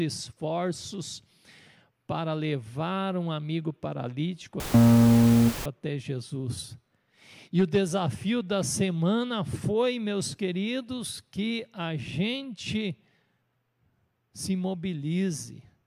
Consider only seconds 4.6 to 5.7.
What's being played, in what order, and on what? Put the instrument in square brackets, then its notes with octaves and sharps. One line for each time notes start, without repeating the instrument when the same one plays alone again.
[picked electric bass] A#2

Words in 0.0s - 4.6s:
esforços para levar um amigo paralítico